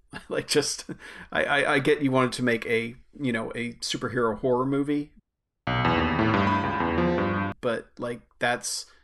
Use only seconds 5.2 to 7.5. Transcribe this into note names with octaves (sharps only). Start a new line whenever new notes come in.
B1
E2
D#2
A2
G2
B5
C#2
E2
F3
G2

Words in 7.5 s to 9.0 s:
but like that's